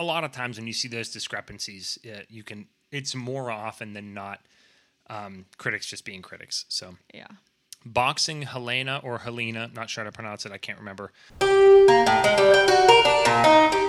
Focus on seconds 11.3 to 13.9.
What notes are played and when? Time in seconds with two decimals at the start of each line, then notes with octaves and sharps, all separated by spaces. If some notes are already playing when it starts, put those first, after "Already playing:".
11.41 G4
11.88 A#3
12.06 A2
12.24 G#3
12.38 G3
12.54 G5
12.68 F#4
12.89 A#4
13.05 D4
13.25 A#2
13.44 D#4
13.72 G4